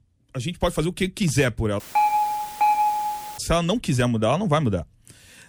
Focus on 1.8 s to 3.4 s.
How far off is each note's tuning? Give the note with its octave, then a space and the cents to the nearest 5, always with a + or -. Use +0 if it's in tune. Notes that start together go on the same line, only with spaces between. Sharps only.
G#5 +20
G#5 +20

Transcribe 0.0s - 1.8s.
a gente pode fazer o que quiser por ela.